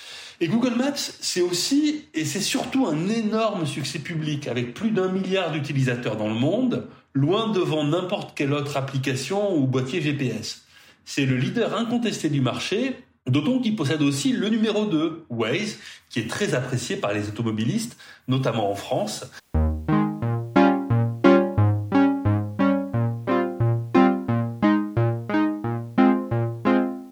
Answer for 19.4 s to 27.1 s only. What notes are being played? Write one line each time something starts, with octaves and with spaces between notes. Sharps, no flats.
D#2
D#3 G#3
A#2
G3 C#4 F4
A#2
G3 C#4 F4
G#2
G3 C#4
G#2
G3 C#4
A#2
G3 C4 F4
A#2
G3 C4 F4
A#2
G#3 D#4
A#2
G#3 D#4
A#2
G#3 C4 F4
A#2
G#3 C4 F4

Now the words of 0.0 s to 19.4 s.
Et Google Maps, c'est aussi et c'est surtout un énorme succès public avec plus d'un milliard d'utilisateurs dans le monde, loin devant n'importe quelle autre application ou boîtier GPS. C'est le leader incontesté du marché, d'autant qu'il possède aussi le numéro 2, Waze, qui est très apprécié par les automobilistes, notamment en France,